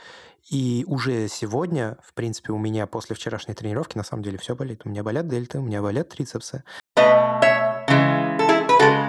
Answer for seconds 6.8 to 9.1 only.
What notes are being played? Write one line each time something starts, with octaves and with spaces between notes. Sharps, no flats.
B2 A3 B4 D#5
C#5 E5
C#3 E3 G#3
A4
E4 G#4
B4
C#3 G#3 F#4 A4